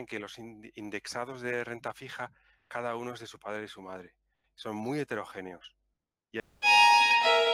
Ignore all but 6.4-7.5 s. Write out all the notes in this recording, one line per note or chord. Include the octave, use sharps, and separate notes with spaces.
G#5 A#5
A#4 E5